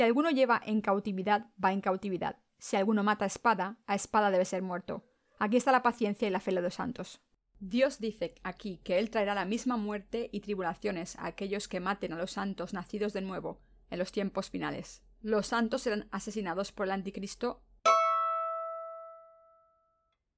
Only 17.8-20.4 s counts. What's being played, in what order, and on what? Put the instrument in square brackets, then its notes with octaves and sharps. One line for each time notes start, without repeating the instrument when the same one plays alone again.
[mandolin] E5 C#6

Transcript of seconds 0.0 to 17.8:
alguno lleva en cautividad, va en cautividad. Si alguno mata a espada, a espada debe ser muerto. Aquí está la paciencia y la fe de los santos. Dios dice aquí que Él traerá la misma muerte y tribulaciones a aquellos que maten a los santos nacidos de nuevo en los tiempos finales. Los santos serán asesinados por el anticristo